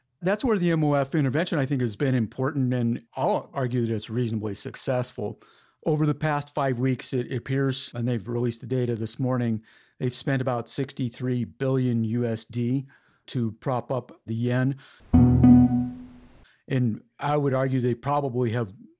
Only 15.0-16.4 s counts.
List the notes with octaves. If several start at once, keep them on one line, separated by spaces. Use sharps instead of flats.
E2 B2 B3
B3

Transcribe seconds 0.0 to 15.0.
That's where the MOF intervention, I think, has been important, and I'll argue that it's reasonably successful. Over the past five weeks, it appears, and they've released the data this morning, they've spent about 63 billion USD to prop up the yen.